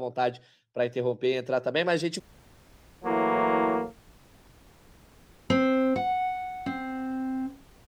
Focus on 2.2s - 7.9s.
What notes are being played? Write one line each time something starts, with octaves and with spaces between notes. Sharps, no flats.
A2 E3 F#3 A#3
C4
F#5
C4